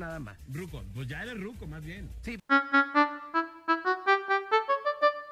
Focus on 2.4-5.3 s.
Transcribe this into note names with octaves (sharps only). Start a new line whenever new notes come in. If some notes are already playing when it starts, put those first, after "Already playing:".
C#4
C#4
D4
E4
E4
F#4
G4
G4
A4
C#5
D5
D5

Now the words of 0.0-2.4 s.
nada más. Ruco. Pues ya eres ruco, más bien. Sí,